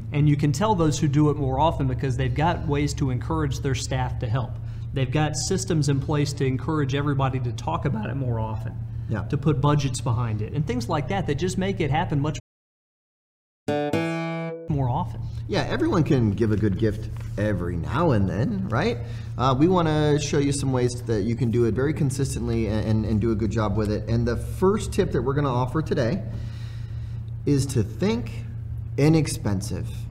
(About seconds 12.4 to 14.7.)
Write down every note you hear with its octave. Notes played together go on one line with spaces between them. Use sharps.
D3
E3